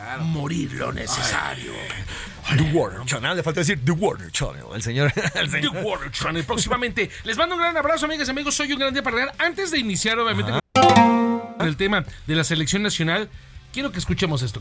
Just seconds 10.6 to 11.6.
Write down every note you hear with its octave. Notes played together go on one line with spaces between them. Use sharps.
C4
F4
B3
A#3